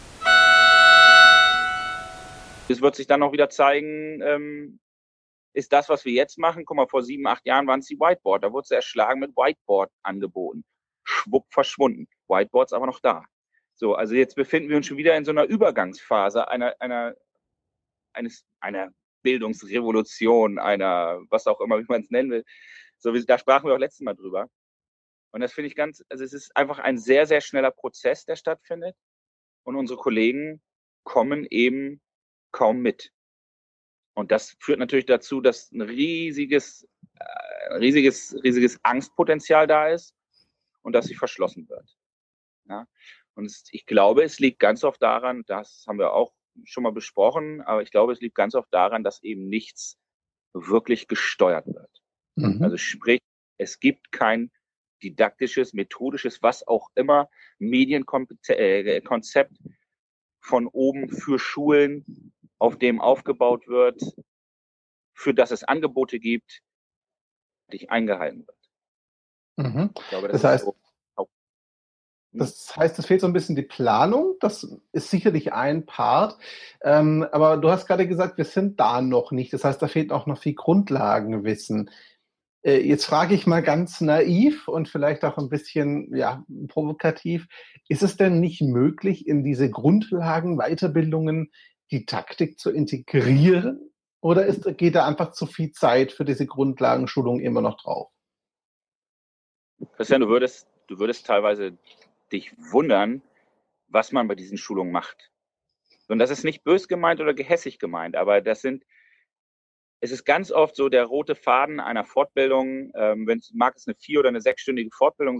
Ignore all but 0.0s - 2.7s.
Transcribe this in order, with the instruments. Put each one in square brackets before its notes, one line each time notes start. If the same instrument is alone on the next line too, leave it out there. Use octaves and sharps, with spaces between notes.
[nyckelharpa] E5 F#5